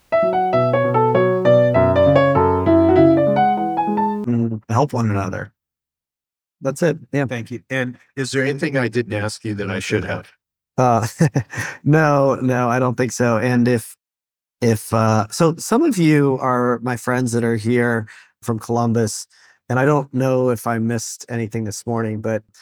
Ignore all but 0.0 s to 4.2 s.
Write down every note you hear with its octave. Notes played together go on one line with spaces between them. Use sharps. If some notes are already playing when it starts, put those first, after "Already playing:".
E5
F#3
F#5
B2 E5
C#5
B2
A4
F#3 C#5
B2 D5
F#2 E5
D5
C#3
C#5
F#2 A4
F#2 E4
F#4
C#3 E4
D5
G#3
F#5
E3 F#5
G#5
G#3
A5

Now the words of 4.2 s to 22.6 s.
and help one another. That's it. Yeah. Thank you. And is there anything I didn't ask you that I should have? Uh, no, no, I don't think so. And if, if, uh, so some of you are my friends that are here from Columbus, and I don't know if I missed anything this morning, but